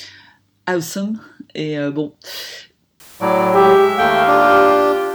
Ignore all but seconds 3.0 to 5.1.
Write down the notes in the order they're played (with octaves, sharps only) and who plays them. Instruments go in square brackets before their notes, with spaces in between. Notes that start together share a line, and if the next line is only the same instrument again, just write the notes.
[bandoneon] A2 F#3 [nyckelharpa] D5
[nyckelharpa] G#3 E5 [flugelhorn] G4
[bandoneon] D#2 [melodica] A3 G5 [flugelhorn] F5
[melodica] D4 [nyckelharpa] F4 G4